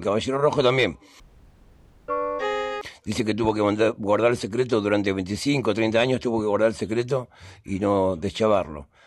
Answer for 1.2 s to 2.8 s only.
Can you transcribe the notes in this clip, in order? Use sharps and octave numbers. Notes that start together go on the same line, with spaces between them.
D4 B4 C#6
C4 G#4 A#6